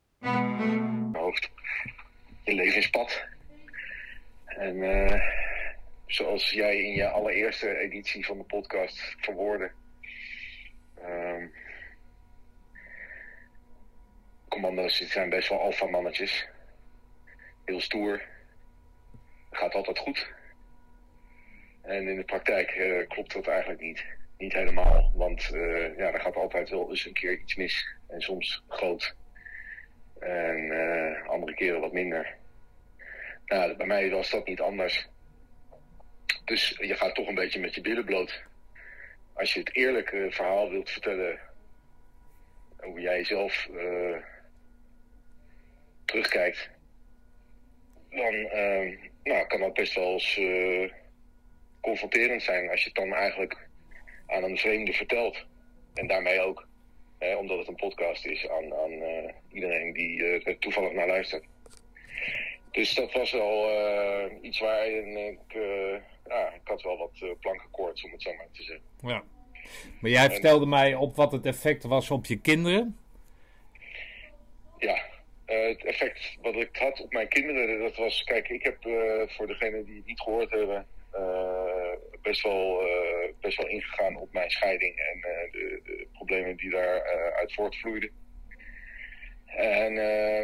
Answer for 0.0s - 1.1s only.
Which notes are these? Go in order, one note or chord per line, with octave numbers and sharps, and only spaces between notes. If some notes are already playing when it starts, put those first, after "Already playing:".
B2 G#3 B3
A3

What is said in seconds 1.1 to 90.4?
hoofd. Je levenspad. En eh, zoals jij in je allereerste editie van de podcast verwoordde. ehm, commando's zijn best wel alfamannetjes heel stoer. Gaat altijd goed. En in de praktijk klopt dat eigenlijk niet. Niet helemaal. Want eh, ja, er gaat altijd wel eens een keer iets mis. En soms groot. En eh, andere keren wat minder. Nou, bij mij was dat niet anders. Dus je gaat toch een beetje met je billen bloot. Als je het eerlijke verhaal wilt vertellen. Hoe jij zelf eh, terugkijkt dan uh, nou, kan dat best wel eens uh, confronterend zijn als je het dan eigenlijk aan een vreemde vertelt. En daarmee ook, hè, omdat het een podcast is, aan, aan uh, iedereen die er toevallig naar luistert. Dus dat was wel iets waarin ik, ja, ik had wel wat plankenkoorts om het zo maar te zeggen. Ja. Maar jij vertelde mij op wat het effect was op je kinderen. Ja, uh, het effect wat ik had op mijn kinderen, dat was, kijk, ik heb uh, voor degenen die het niet gehoord hebben, best, wel, best wel ingegaan op mijn scheiding en de, de, problemen die daaruit uit voortvloeiden. En